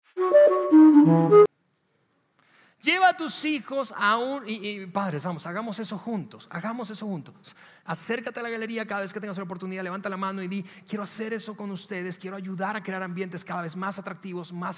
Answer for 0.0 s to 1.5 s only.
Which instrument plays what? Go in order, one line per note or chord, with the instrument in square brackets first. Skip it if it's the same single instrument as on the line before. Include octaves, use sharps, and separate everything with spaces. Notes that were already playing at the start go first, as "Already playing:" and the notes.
[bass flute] F#4
D5
F#4
D#4
D4
E3
G#4